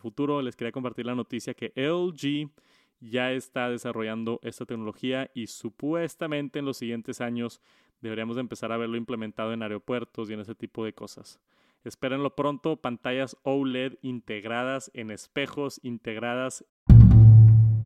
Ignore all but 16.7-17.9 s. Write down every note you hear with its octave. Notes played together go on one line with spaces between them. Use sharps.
A#2
F#3
A2